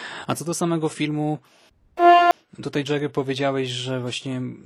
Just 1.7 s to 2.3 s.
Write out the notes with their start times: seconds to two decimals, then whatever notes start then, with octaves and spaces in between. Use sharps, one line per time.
1.99 F4